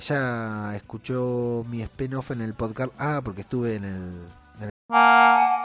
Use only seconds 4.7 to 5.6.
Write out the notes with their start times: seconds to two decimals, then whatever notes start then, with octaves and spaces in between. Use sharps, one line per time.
4.92 A#3 F#5 G#5 A5